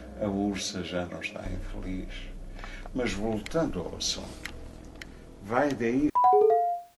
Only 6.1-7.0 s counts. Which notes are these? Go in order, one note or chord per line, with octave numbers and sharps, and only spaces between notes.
B5
F#5
G#4
A4
F5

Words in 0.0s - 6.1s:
a ursa já não está infeliz. Mas voltando ao assunto, vai daí